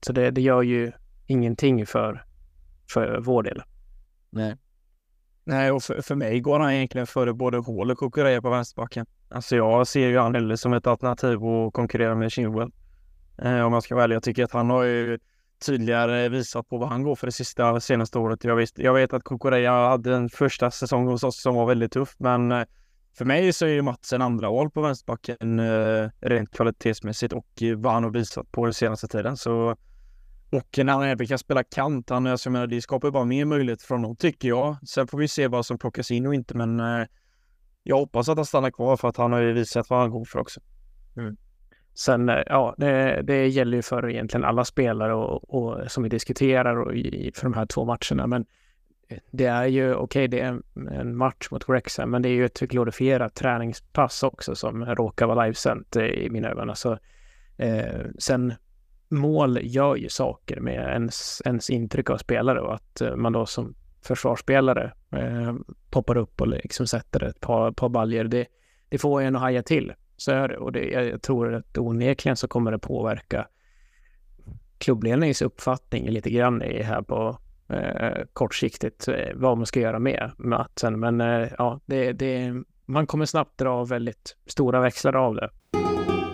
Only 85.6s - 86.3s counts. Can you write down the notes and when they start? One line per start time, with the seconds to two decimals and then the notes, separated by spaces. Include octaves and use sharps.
85.74 G#4
85.85 G#4
85.97 G#4
86.09 G4